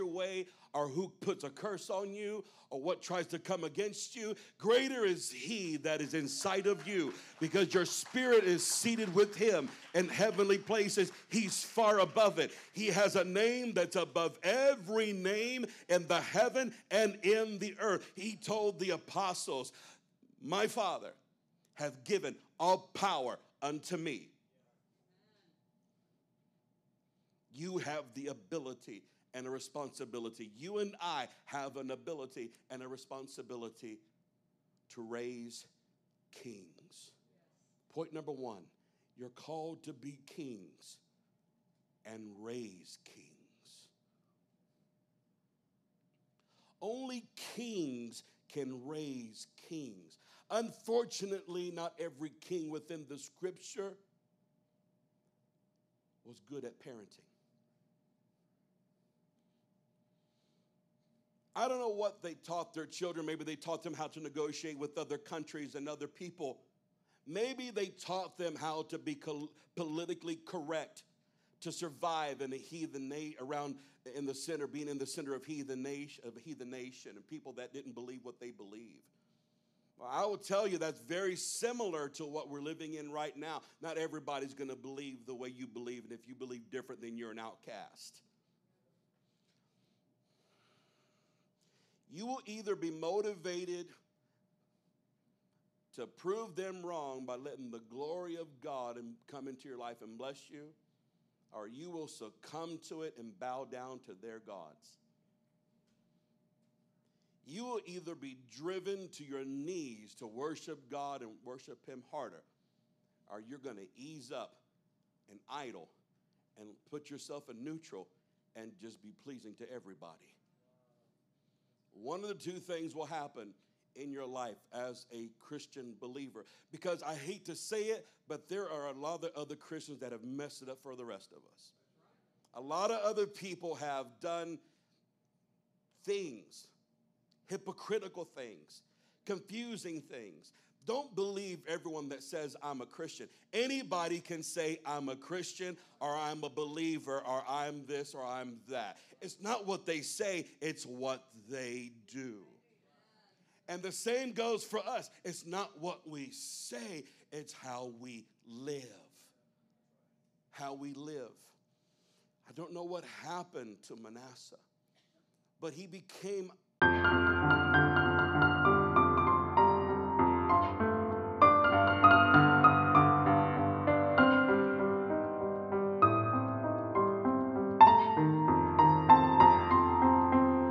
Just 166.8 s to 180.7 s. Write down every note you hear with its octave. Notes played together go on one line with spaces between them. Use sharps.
F2 G6
F6
F2
F6
D3
F6
D3 G6
F6
F2
F6
D3
F6
G3 D6
F2 D6
D6
F2 C6
G3 A#5
G3
F2
G2 C6
A3
A3
D4 D6
F6
G2
F6
G2 D#6
F6
D3 F6
G2 D#6
D3 D6
G2
G2
D4
C4 F6
G3
G3
D#4
G3
G3
A2 D#6
C4
D#4
G3 C6
C4
G3
A5
A3 A#5
D#3
F2
D#3 A#5
C4 A5
F2 A#5
F2 C6
C4
C4